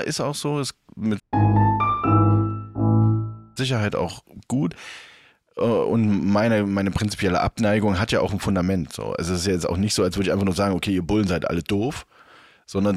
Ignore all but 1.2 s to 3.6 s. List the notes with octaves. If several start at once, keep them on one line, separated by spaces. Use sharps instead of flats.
G#1 G#2 E3 G#5
A5
D6
G#1 G#2 E3 E6
A1 A2 E3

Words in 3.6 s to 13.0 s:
Sicherheit auch gut. Äh, Und meine, meine prinzipielle Abneigung hat ja auch ein Fundament. So. Also es ist jetzt auch nicht so, als würde ich einfach nur sagen, okay, ihr Bullen seid alle doof. Sondern